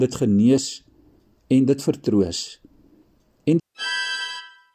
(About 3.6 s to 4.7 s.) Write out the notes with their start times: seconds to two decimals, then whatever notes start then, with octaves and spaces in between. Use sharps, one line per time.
3.77 B5 E6 G6 G#6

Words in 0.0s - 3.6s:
dit genees en dit vertroos. En